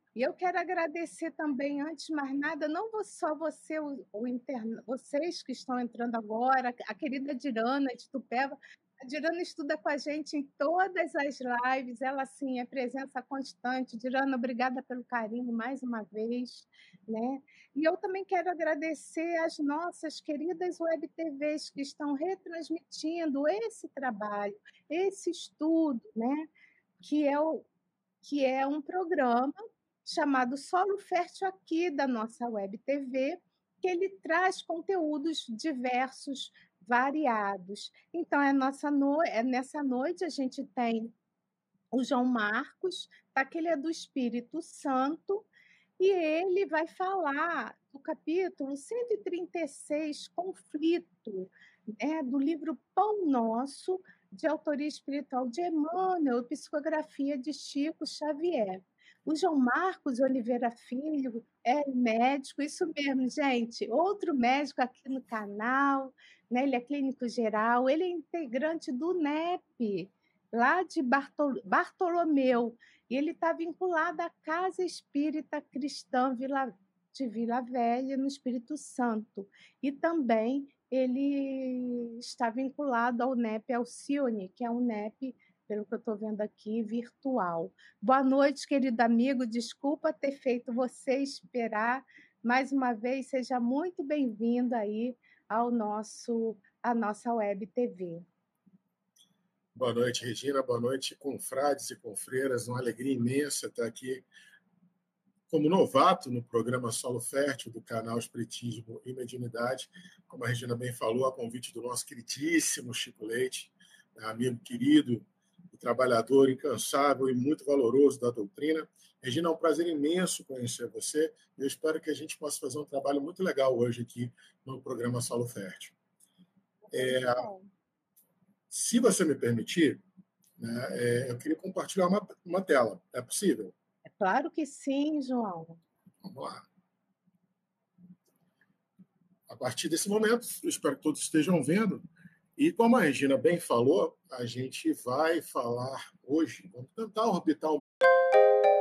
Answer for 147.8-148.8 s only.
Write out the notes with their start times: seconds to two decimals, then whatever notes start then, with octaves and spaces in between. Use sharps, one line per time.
148.01 C5 F5 C6 G6
148.32 G#4 C5 D#5 G5
148.64 D5 G5